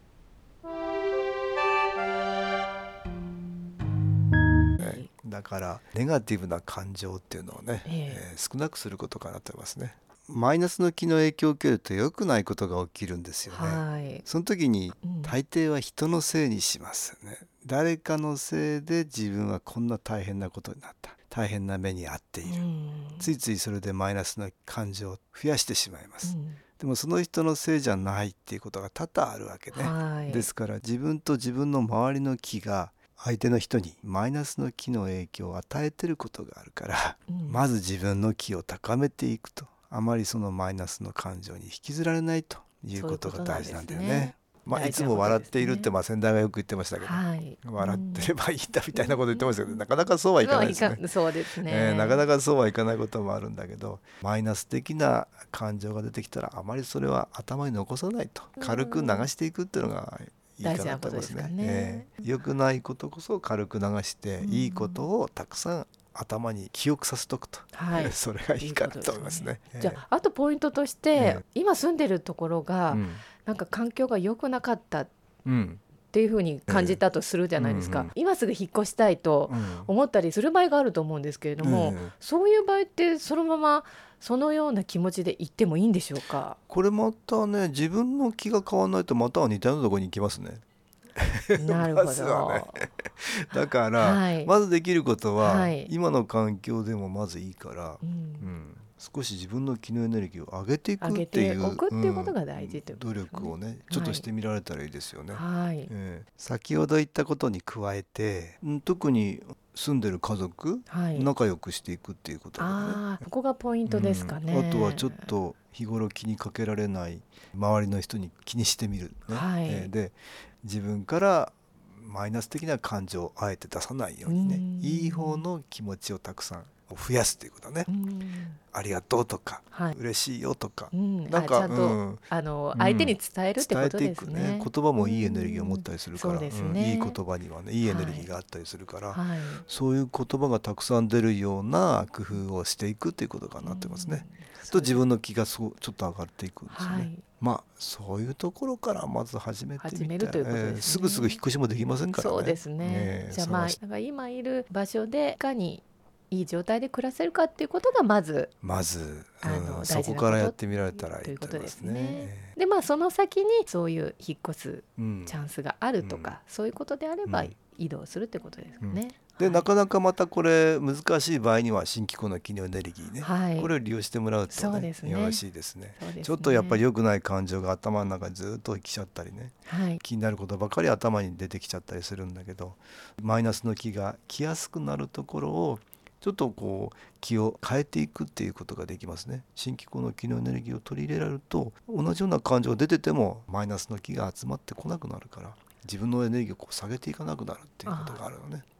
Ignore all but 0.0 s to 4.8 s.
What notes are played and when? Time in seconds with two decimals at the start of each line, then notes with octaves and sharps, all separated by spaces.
0.65 E4 G4
1.13 C5
1.57 D5 A5
1.97 G3 D5 F5 G5
3.05 F3
3.79 G#2 D#3
4.31 D#2 D#4 G#6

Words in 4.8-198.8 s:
はい、だからネガティブな感情っていうのをね、えー、えー、少なくすることかなと思いますね。マイナスの気の影響を受けると良くないことが起きるんですよね。はい、その時に大抵は人のせいにしますね。うん、誰かのせいで自分はこんな大変なことになった。大変な目に遭っている、ついついそれでマイナスの感情を増やしてしまいます、うん、でもその人のせいじゃないっていうことが多々あるわけね、はい、ですから自分と自分の周りの気が相手の人にマイナスの気の影響を与えてることがあるから、うん、まず自分の気を高めていくとあまりそのマイナスの感情に引きずられないということが大事なんだよね。まあ、いつも笑っているって、まあ、先代がよく言ってましたけど、はい、笑ってればいいんだみたいなこと言ってましたけど、なかなかそうはいかないですね。そうですね、えー、なかなかそうはいかないこともあるんだけどマイナス的な感情が出てきたらあまりそれは頭に残さないと軽く流していくっていうのがいいかなと思いますね。ね。えー、よくないことこそ軽く流して、いいことをたくさん頭に記憶させとくと、はい、 それがいいかなと思いますね。いいすね。じゃああとポイントとして、えー、今住んでるところが、うん、なんか環境が良くなかった。うん。っていうふうに感じたとするじゃないですか、えーうんうん、今すぐ引っ越したいと思ったりする場合があると思うんですけれども、えー、そういう場合ってそのままそのような気持ちで行ってもいいんでしょうか？これまたね自分の気が変わらないとまたは似たようなところに行きますね。なるほど、ね、だから、はい、まずできることは、はい、今の環境でもまずいいから、うん、うん、少し自分の気のエネルギーを上げていくっていう上げてっていうことが大事という、ね。うん、努力をねちょっとしてみられたらいいですよね。はい、えー、先ほど言ったことに加えて特に住んでる家族、はい、仲良くしていくっていうことだね。ここがポイントですかね、うん、あとはちょっと日頃気にかけられない周りの人に気にしてみる、ね、はい、えー、で自分からマイナス的な感情をあえて出さないようにね。いい方の気持ちをたくさん増やすということね、うん、ありがとうとか、はい、嬉しいよとか、うん、なんかちゃんと、うん、あの相手に伝えるってことですね,、ね。言葉もいいエネルギーを持ったりするから、うんね、いい言葉にはねいいエネルギーがあったりするから、はい、そういう言葉がたくさん出るような工夫をしていくということかなってますね。と自分の気がそうちょっと上がっていくんですね。はい、まあそういうところからまず始めてみて、ね。えー、すぐすぐ引っ越しもできませんからね。そうですね。ねじゃあまあ今いる場所でいかにいい状態で暮らせるかっていうことがまずまず、あのそこからやってみられたらいいということですね。でまあその先にそういう引っ越すチャンスがあるとか、うん、そういうことであれば移動するってことですね。で、はい、なかなかまたこれ難しい場合には新機構の機能エネルギーね、はい、これを利用してもらうとね、ね、よろしいですね、ね、ちょっとやっぱり良くない感情が頭の中にずっと来ちゃったりね、はい、気になることばかり頭に出てきちゃったりするんだけどマイナスの気が来やすくなるところをちょっとこう気を変えていくっていうことができますね新機構の気のエネルギーを取り入れられると同じような感情が出ててもマイナスの気が集まってこなくなるから自分のエネルギーをこう下げていかなくなるっていうことがあるのね、